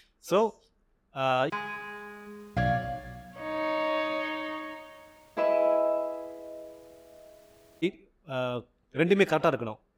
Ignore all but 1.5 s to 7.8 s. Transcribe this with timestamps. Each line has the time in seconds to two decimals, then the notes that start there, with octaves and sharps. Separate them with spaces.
1.52 G#3
2.57 B1 C#5 D5 F5
3.38 D#4 C#5
5.37 E4 G#4 B4 D#5 E5